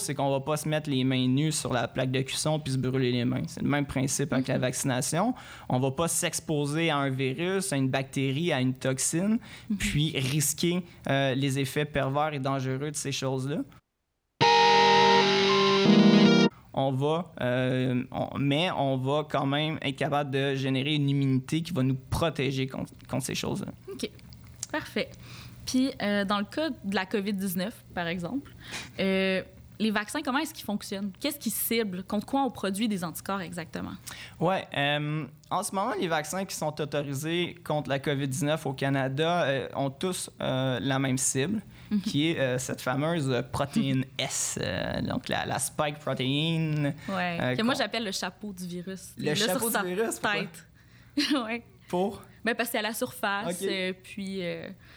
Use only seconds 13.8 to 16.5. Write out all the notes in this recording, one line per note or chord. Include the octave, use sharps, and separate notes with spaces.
G3 A#4 G#5 A#5
C6
E3 G3 G#3 A#3
A#4